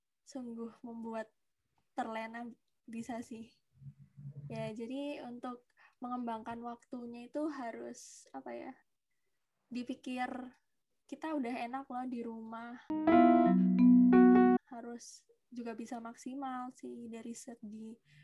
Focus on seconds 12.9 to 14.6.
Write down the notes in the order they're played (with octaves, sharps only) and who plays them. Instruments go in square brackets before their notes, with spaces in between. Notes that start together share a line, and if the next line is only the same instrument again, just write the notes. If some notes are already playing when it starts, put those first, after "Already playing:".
Already playing: [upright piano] D#4
E4
[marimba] B3 [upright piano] F4
[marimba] F#3
B3
[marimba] B3 [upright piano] F#4
[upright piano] F#4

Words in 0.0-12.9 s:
sungguh membuat terlena bisa sih. Ya, jadi untuk mengembangkan waktunya itu harus apa ya? Dipikir kita udah enak loh di rumah,